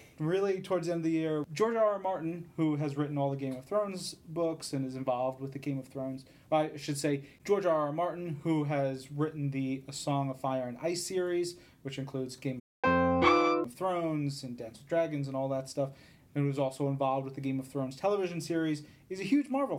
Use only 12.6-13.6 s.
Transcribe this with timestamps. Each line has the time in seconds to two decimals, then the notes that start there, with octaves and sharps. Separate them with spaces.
12.84 F2 C4 C5 G5
13.22 D#4 F4 B4 D6 E6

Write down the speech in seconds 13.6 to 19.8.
of Thrones and Dance with Dragons and all that stuff, and was also involved with the Game of Thrones television series he's a huge Marvel